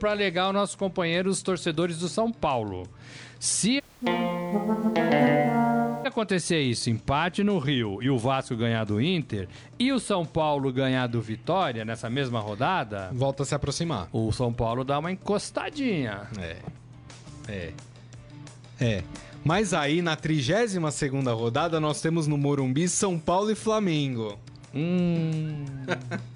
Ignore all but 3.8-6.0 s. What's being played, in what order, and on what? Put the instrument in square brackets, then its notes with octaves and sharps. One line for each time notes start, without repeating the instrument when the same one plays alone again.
[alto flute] B3
[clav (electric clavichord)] F3 [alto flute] A#3
[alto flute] G#3
A3
A3
[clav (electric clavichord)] E3 [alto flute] A#3
[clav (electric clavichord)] D3
[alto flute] B3
[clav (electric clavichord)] D3
[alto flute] A#3